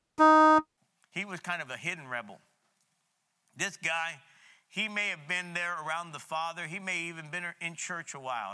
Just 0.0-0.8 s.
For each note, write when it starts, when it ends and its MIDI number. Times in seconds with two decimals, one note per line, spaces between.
0.19 0.58 63